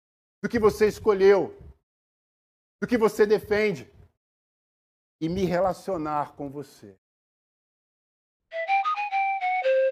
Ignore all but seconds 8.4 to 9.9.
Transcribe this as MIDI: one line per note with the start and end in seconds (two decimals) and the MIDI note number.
8.53 8.64 76
8.67 8.81 79
8.84 8.93 87
8.96 9.10 80
9.10 9.39 79
9.40 9.60 78
9.63 9.88 72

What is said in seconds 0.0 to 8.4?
do que você escolheu, do que você defende e me relacionar com você.